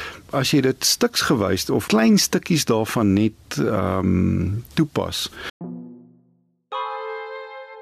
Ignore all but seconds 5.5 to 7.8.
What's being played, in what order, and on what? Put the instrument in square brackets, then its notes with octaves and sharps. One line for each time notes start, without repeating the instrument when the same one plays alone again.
[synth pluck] B2 F3
[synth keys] A4 G#5 A5 [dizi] C5 [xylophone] B5 C#6 D#6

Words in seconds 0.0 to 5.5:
as jy dit stuksgewys of klein stukkies daarvan net ehm um, toepas